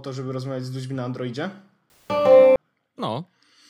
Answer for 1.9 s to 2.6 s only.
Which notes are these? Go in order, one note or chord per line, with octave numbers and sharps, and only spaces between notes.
D4
C4